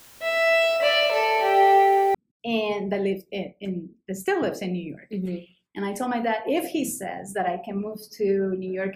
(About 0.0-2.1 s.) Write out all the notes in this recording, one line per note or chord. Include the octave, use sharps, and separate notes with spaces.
E5
D5
A4
G4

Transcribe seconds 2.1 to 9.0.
and that lived in, in that still lives in New York. Mm-hmm. And I told my dad, if he says that I can move to New York